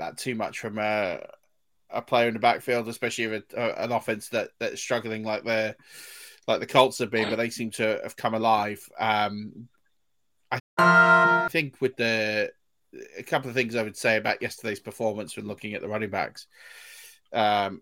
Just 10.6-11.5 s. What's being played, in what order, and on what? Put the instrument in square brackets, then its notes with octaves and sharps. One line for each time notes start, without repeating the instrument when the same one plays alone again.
[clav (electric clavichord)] F3 [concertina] F4 E5 [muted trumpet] A#4 [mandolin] F6